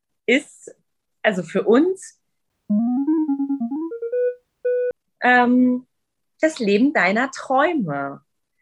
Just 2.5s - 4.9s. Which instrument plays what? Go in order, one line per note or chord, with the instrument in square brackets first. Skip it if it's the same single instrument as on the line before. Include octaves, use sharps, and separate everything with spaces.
[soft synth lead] G#3
A#3
B3
C#4
D#4
E4
D#4
C#4
C#4
C#4
A#3
C#4
D#4
E4
A#4
A#4
B4
B4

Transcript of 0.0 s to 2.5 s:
ist also für uns